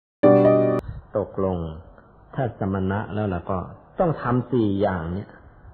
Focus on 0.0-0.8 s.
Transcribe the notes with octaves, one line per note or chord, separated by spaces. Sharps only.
B2 G3 B3 D4 D5
D#5